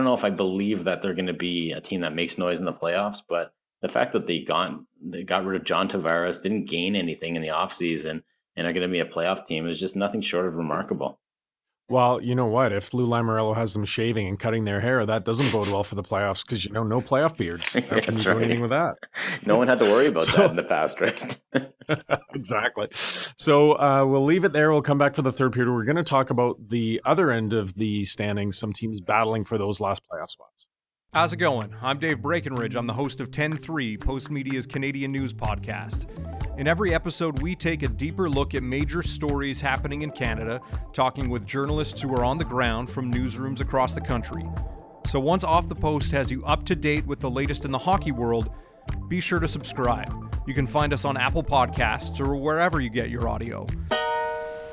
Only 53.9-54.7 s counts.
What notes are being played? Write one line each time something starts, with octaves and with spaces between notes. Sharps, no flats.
A#4 D#5 F#5 A#5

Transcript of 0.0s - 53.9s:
know if I believe that they're going to be a team that makes noise in the playoffs, but the fact that they got they got rid of John Tavares, didn't gain anything in the offseason, and are going to be a playoff team is just nothing short of remarkable. Well, you know what? If Lou Lamoriello has them shaving and cutting their hair, that doesn't bode well for the playoffs because you know no playoff beards. How can you do right. anything with that? no one had to worry about so, that in the past, right? exactly. So uh, we'll leave it there. We'll come back for the third period. We're going to talk about the other end of the standings. Some teams battling for those last playoff spots. How's it going? I'm Dave Breckenridge. I'm the host of 10-3, Postmedia's Canadian news podcast. In every episode, we take a deeper look at major stories happening in Canada, talking with journalists who are on the ground from newsrooms across the country. So once Off the Post has you up to date with the latest in the hockey world, be sure to subscribe. You can find us on Apple Podcasts or wherever you get your audio.